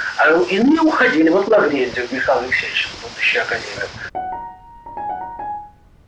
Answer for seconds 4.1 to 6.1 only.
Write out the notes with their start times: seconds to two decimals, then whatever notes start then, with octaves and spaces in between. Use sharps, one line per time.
4.15 F#5
4.32 A#5
4.86 A#5
4.97 G#5
5.09 F#5
5.21 A#5
5.39 G#5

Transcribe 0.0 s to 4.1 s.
А иные уходили. Вот Лаврентьев Михаил Алексеевич, будущий академик,